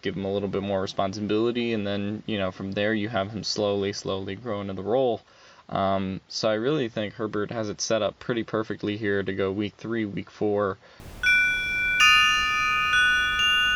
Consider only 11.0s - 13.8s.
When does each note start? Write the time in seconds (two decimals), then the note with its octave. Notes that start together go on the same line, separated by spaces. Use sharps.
11.23 F#6 D7
12.00 D#6 A6 D7 D#7 F7
12.93 F#6
13.39 F7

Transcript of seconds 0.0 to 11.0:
Give him a little bit more responsibility, and then you know from there you have him slowly, slowly grow into the role. Um, so I really think Herbert has it set up pretty perfectly here to go week three, week four,